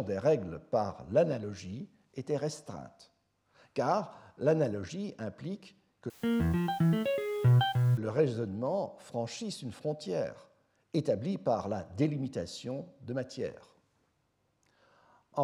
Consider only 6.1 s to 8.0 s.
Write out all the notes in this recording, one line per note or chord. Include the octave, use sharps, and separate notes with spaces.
A#3
E2
F3
G5
E3
A3
C#5
G#4
B2
G5
B2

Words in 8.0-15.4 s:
le raisonnement franchisse une frontière établie par la délimitation de matière. En